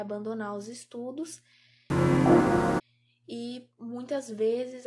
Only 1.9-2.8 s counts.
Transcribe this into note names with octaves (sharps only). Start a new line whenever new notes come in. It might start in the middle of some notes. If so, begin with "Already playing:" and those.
Already playing: F#1 F2 D#3
A#1 G#2 F#3 A#3 F4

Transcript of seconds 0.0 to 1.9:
abandonar os estudos